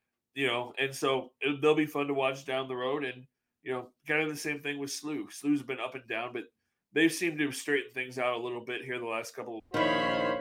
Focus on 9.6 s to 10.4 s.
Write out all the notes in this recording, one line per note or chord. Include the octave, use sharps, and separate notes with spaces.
A#1 D#3 E4 F4 C5 C#5 B5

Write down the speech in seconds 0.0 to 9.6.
You know, and so it, they'll be fun to watch down the road. And, you know, kind of the same thing with SLU. SLU's been up and down, but they've seemed to have straightened things out a little bit here the last couple of